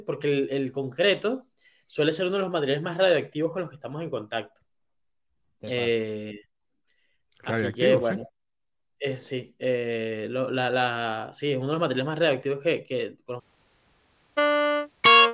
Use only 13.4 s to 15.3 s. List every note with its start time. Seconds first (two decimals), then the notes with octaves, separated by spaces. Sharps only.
14.38 D4
15.06 A#3 C#5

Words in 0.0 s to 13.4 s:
porque el, concreto suele ser uno de los materiales más radioactivos con los que estamos en contacto. Eh, así que, bueno, sí, la, sí, es uno de los materiales más radioactivos que, con los